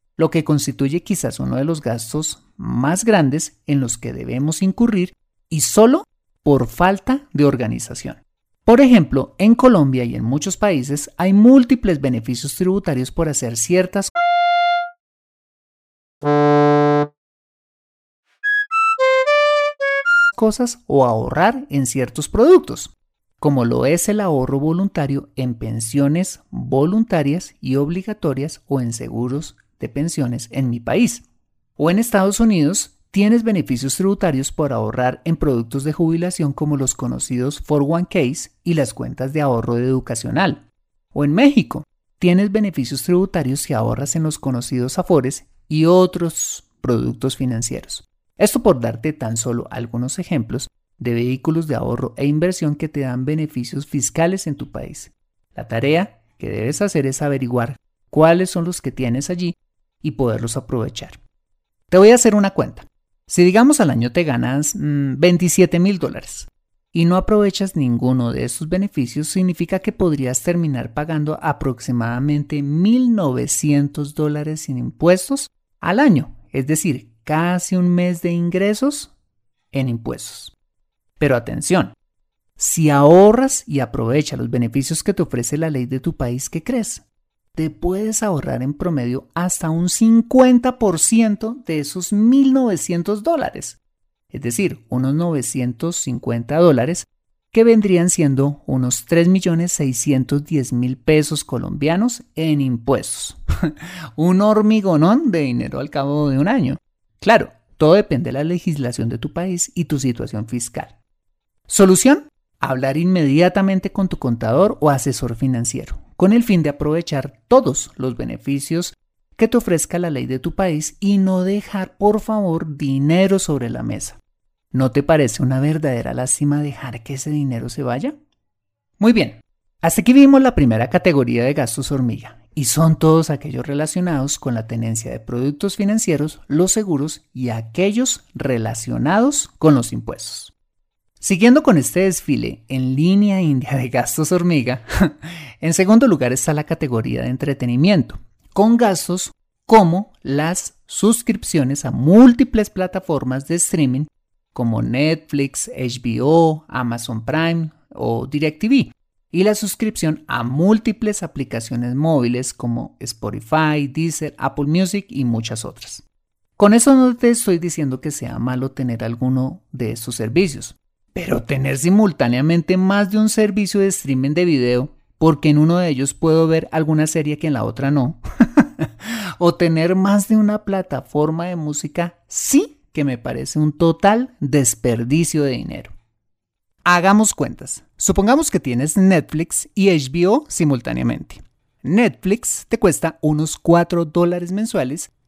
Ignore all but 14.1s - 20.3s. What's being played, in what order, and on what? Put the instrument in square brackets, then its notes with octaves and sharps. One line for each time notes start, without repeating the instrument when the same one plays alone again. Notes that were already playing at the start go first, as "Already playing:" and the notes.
[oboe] F5
[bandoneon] D3
[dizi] G#6
E6
C5
D5
C#5
F6